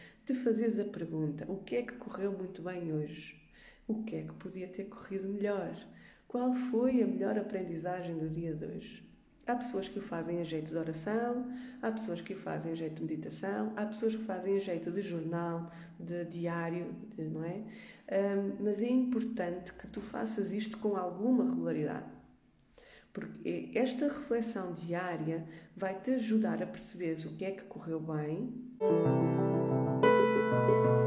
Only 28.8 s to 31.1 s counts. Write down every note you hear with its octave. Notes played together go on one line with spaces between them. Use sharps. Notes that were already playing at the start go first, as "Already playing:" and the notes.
Already playing: G3 A4
E3
C3
E3
G3
E3
C3
C3
A3 B4
A3
A3
B2
A3
B2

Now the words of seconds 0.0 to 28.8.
te fazes a pergunta: o que é que correu muito bem hoje? O que é que podia ter corrido melhor? Qual foi a melhor aprendizagem do dia de hoje? Há pessoas que o fazem a jeito de oração, há pessoas que o fazem a jeito de meditação, há pessoas que fazem a jeito de jornal, de diário, de, não é? Um, mas é importante que tu faças isto com alguma regularidade. Porque esta reflexão diária vai te ajudar a perceber o que é que correu bem